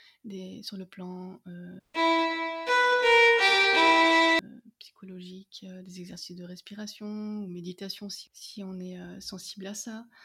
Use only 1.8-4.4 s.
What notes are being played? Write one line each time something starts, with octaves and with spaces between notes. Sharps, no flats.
E4
B4
A#4
G4
E4